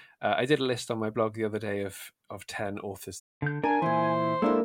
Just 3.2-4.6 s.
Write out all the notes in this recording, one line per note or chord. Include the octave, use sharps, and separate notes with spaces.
D3 G6
D4 A#4 G#5
A#2 E3 E4 C5
G#3 A#3 D4 E4 A4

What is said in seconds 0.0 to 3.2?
Uh, I did a list on my blog the other day of of ten authors